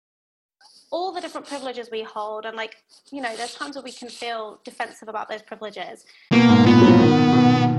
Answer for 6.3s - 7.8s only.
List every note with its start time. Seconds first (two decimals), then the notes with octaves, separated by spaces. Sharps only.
6.32 B2 A#3
6.49 G#2
6.66 A#2 B3
6.82 F#3
6.88 F3
6.99 D#3
7.33 B2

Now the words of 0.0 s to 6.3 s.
all the different privileges we hold and like you know there's times where we can feel defensive about those privileges.